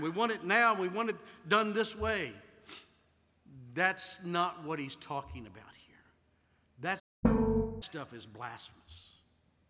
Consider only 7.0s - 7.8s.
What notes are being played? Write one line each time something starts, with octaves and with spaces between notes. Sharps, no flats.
G1 A3 A#3